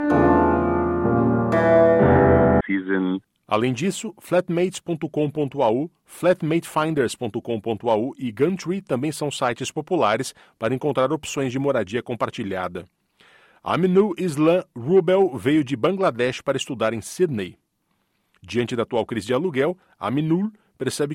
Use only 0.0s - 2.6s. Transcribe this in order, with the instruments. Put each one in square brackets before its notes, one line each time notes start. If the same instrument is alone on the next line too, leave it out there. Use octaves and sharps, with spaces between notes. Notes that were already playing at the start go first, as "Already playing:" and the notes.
Already playing: [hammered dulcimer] D4 G4
[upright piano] E2 C#3 E3 A3 C#4 [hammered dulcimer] F3
[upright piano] A#2 G3 A#3 C#4
[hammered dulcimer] E3
[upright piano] F1 E2 C#3 G3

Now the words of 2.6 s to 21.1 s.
season, Além disso, flatmates.com.au, flatmatefinders.com.au e Gumtree também são sites populares para encontrar opções de moradia compartilhada. Aminu Islam Rubel veio de Bangladesh para estudar em Sydney. Diante da atual crise de aluguel, Aminul percebe